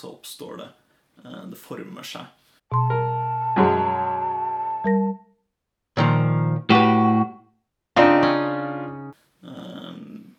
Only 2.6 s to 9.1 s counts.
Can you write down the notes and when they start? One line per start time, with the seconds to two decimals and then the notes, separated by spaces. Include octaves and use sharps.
2.72 B2 A5 C6
2.90 A#4
3.56 F#2 F#3 G#3
4.84 G3 A#4 A#6
5.97 A#2 D#3 F3
6.70 A2 F#4 G4 B4
7.96 C#3 C4 D4 D#4 F4
8.23 C#4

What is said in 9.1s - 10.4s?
eh,